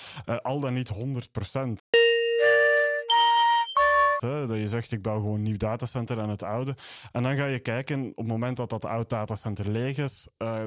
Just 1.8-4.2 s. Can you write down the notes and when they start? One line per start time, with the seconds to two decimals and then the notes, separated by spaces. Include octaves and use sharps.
1.94 A#4
2.40 D5
3.10 A#5 G7
3.77 D5 C#6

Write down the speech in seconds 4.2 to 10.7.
Hè, dat je zegt, ik bouw gewoon een nieuw datacenter aan het oude. En dan ga je kijken, op het moment dat dat oud datacenter leeg is, eh,